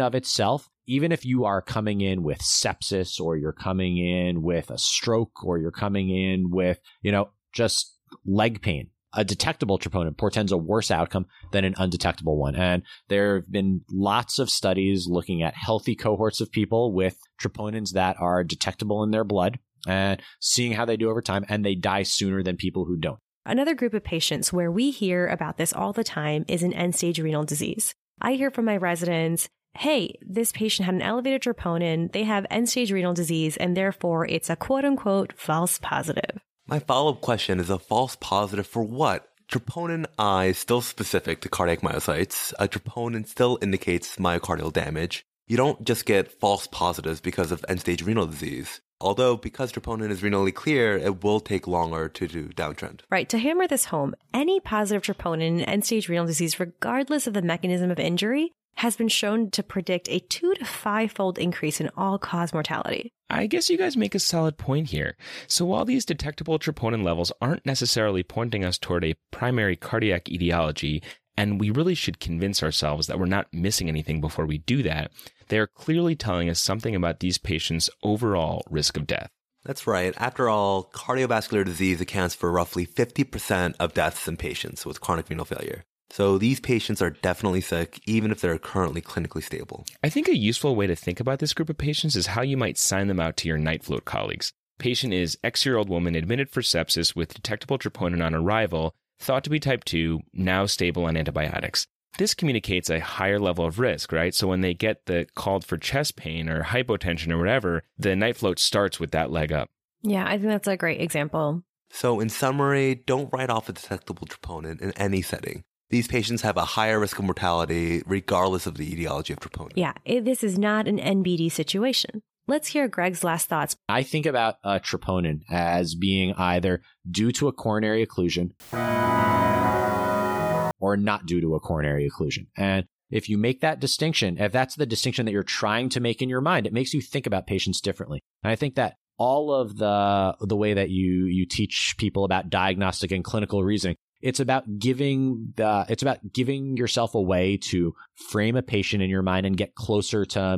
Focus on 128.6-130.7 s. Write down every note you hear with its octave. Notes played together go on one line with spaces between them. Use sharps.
A#2 E4 B4 D#5 F#5
G#2
F#2
G#2
F#2
G#2
F#2
G#2 C#4 F#4 B4 D#5
F#3
G#3
G#3
G#3
F#3
E3
F#3 B3 F#4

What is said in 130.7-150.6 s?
or not due to a coronary occlusion. And if you make that distinction, if that's the distinction that you're trying to make in your mind, it makes you think about patients differently. And I think that all of the the way that you you teach people about diagnostic and clinical reasoning it's about giving the, it's about giving yourself a way to frame a patient in your mind and get closer to